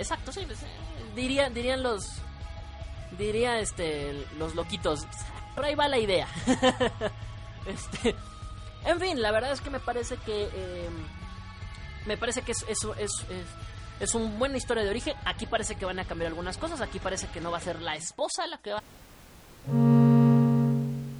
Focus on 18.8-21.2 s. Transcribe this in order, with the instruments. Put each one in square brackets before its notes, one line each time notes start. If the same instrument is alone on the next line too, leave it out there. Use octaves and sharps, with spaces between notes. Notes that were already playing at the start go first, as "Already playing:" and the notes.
[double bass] C#3 A#3